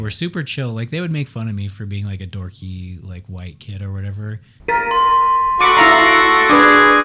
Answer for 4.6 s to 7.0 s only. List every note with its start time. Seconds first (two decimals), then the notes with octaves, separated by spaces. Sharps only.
4.68 A#4 A6 B6 D#7
4.91 C6
5.61 F#4 A4 B5 C#6 D6 C#7 D#7
5.77 E4 F5 A#5 E6 A#6 C7
6.06 D7
6.50 D4 G#4 B4 D6 D#6 F#6